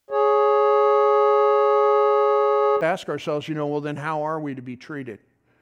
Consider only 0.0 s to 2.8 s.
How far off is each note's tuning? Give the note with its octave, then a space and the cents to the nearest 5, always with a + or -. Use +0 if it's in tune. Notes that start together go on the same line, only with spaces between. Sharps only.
G#4 +10 C#5 +0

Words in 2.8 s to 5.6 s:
ask ourselves, you know, well, then how are we to be treated?